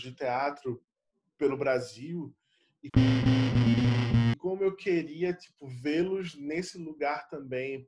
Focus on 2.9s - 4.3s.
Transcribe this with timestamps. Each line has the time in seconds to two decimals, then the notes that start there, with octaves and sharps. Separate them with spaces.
2.96 A#2 C4
3.26 A#2 C4
3.55 A#2 B3
3.66 A#3
3.77 B3
3.84 A#2
4.14 A#2 A#3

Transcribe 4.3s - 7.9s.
como eu queria, tipo, vê-los nesse lugar também,